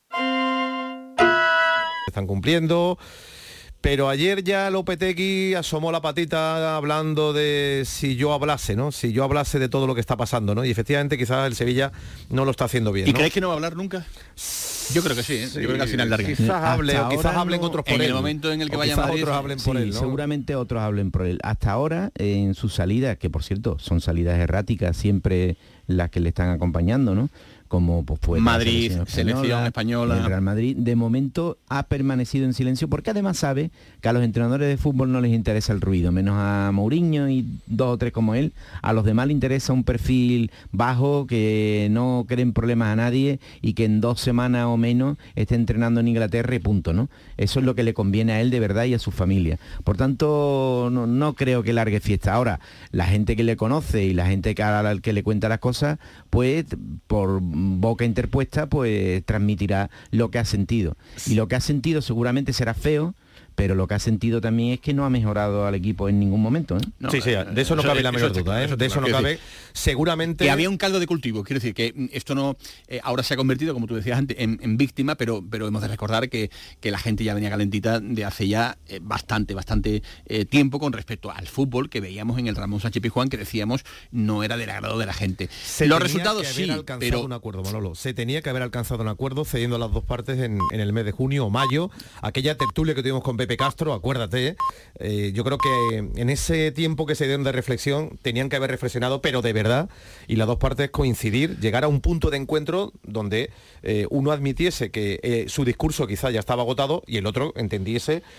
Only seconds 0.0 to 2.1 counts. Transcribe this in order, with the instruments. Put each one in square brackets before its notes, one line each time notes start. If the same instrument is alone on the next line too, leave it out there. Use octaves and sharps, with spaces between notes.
[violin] C4 F5 [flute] C6
[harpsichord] F4 G#4 F5 [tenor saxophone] E5 [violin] B5 G#6 [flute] F#6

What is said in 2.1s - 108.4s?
están cumpliendo pero ayer ya Lopetegui asomó la patita hablando de si yo hablase, ¿no? Si yo hablase de todo lo que está pasando, ¿no? Y efectivamente quizás el Sevilla no lo está haciendo bien. ¿Y crees que no va a hablar nunca? Yo creo que sí, ¿eh? yo creo que al final. Quizás hable, o quizás hablen otros por en él. el momento en el que vaya otros hablen por él. Seguramente otros hablen por él. Hasta ahora, en sus salidas, que por cierto son salidas erráticas, siempre las que le están acompañando, ¿no? como pues, fue Madrid, selección española, el Real Madrid, de momento ha permanecido en silencio porque además sabe que a los entrenadores de fútbol no les interesa el ruido, menos a Mourinho y dos o tres como él, a los demás les interesa un perfil bajo, que no creen problemas a nadie y que en dos semanas o menos esté entrenando en Inglaterra y punto, ¿no? Eso es lo que le conviene a él de verdad y a su familia. Por tanto, no, creo que largue fiesta. Ahora, la gente que le conoce y la gente que, que le cuenta las cosas, pues por boca interpuesta, pues transmitirá lo que ha sentido. Y lo que ha sentido seguramente será feo, pero lo que ha sentido también es que no ha mejorado al equipo en ningún momento. ¿eh? sí, sí, de eso no cabe la menor duda, ¿eh? de eso no cabe. Seguramente... Que había un caldo de cultivo, quiero decir que esto no eh, ahora se ha convertido, como tú decías antes, en, víctima, pero, pero hemos de recordar que, que, la gente ya venía calentita de hace ya bastante, bastante tiempo con respecto al fútbol que veíamos en el Ramón Sánchez Pijuán, que decíamos no era del agrado de la gente. Los resultados sí, pero... un acuerdo, Manolo. Se tenía que haber alcanzado un acuerdo cediendo a las dos partes en, en el mes de junio o mayo, aquella tertulia que tuvimos con Pepe Castro, acuérdate, eh, yo creo que en ese tiempo que se dieron de reflexión tenían que haber reflexionado, pero de verdad, y las dos partes coincidir, llegar a un punto de encuentro donde eh, uno admitiese que eh, su discurso quizá ya estaba agotado y el otro entendiese